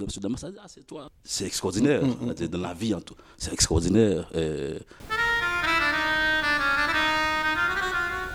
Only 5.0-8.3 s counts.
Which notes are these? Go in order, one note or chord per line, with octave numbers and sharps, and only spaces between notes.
A4
A#4
F4
D#4
E4
D4
D#4
D4
C#4
D4
E4
D#4
D#4
F4
F#4
G4
F#4
F4
F#4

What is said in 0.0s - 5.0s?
A dit Ah, c'est toi. C'est extraordinaire, c'est-à-dire dans la vie, en tout. c'est extraordinaire. euh,